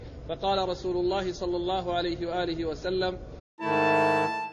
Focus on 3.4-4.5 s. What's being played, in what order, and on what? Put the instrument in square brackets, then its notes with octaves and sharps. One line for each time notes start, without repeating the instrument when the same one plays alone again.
[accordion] G#2 D#3 A3 E4 [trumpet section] A5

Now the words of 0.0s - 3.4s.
فقال رسول الله صلى الله عليه وآله وسلم